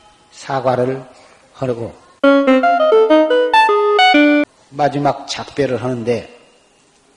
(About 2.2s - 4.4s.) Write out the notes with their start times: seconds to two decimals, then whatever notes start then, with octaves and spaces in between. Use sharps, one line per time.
2.23 C#4
2.47 C4
2.63 F5
2.80 D#5
2.91 A4
3.10 D#4
3.30 B4
3.54 A5
3.69 G#4
3.99 F#5
4.14 D4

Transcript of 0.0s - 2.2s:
사과를 하고